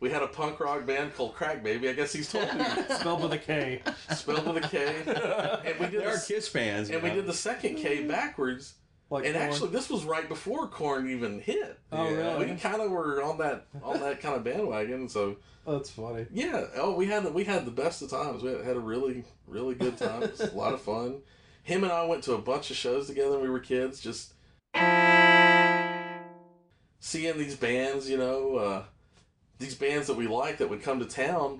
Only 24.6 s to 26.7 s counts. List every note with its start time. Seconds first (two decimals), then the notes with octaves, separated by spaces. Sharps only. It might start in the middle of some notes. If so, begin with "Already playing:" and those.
24.75 F3 E4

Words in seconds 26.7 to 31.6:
seeing these bands. You know, uh, these bands that we liked that would come to town.